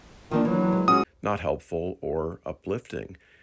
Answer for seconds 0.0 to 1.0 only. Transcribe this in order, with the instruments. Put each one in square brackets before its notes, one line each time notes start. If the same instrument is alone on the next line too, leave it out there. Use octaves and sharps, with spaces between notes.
[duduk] D#3 [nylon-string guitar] F3 A#3 D4
[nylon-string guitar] E3 [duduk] F#3
[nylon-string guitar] G#3
[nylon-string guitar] G#3 F#4 [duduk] C#4 [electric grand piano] D#6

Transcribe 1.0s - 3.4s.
not helpful or uplifting.